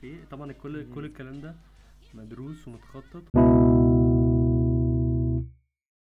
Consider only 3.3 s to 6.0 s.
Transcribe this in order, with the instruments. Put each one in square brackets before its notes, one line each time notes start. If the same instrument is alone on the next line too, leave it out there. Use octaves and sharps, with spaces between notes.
[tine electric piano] C#2 B2 E4